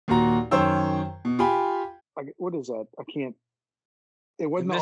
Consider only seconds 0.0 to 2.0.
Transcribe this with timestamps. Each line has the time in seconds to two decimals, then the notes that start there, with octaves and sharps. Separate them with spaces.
0.08 D#2 A#2 F#4 A#5
0.51 F#2 D#3 C5 C#5 G5 E6
1.25 B2
1.39 F4 G4 G5 G#5 B5